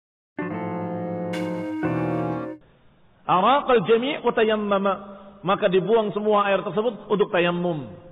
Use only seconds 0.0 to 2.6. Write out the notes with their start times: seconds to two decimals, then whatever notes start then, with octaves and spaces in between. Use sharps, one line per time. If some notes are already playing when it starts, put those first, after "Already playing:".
0.39 G#2 F3 D4 F#4
0.50 A2 F3 F#3 A4
1.33 D#4
1.83 E2 B2 E3 A#3 C#4 F#4 C5 D5